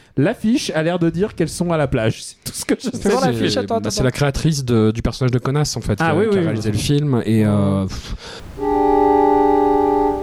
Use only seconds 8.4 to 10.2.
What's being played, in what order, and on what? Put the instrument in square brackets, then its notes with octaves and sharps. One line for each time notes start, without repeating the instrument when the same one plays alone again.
[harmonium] D4 G4 G#4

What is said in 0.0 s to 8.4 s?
l'affiche a l'air de dire qu'elles sont à la plage. C'est tout ce que je sais. C'est- l'affiche, attends, bah, attends, c'est la créatrice de- du personnage de connasse en fait Ah qui, a- oui, qui a oui, réalisé oui. le film et euh, pff,